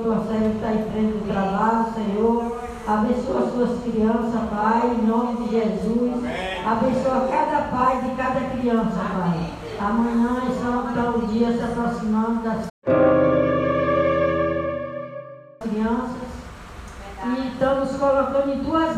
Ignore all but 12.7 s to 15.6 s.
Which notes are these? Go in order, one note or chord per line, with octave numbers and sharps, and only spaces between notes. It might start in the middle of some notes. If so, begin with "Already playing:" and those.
E2 C3 D#3 C#5 D5